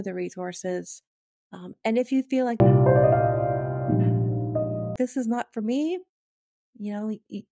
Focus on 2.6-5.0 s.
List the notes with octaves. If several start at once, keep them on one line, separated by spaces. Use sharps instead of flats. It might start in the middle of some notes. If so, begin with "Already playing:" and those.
Already playing: C2 A#2 G3 D5
C5
D5
D#5
F5
A#1 G#2 G3 D4
D#5